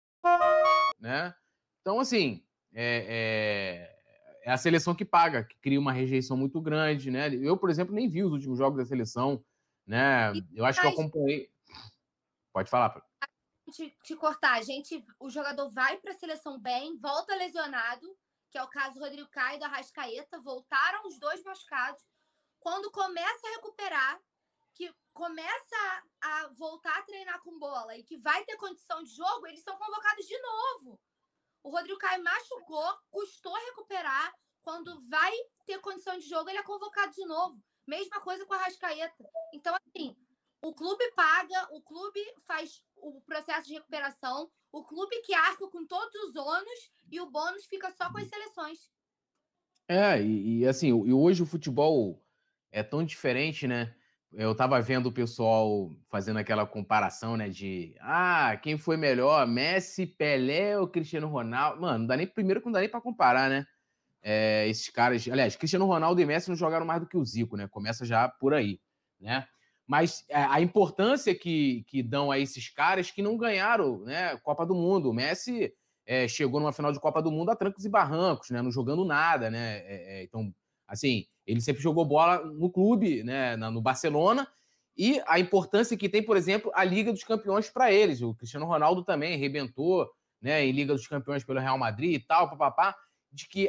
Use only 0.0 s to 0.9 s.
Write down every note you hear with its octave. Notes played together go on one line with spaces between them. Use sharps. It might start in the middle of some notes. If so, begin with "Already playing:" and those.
F4
D#5
C#6